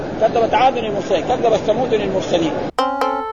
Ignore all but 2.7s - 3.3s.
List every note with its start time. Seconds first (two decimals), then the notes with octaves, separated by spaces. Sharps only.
2.79 C4 C#4
3.01 C4 A4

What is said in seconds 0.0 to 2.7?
كذبت عاد المرسلين كذبت ثمود المرسلين.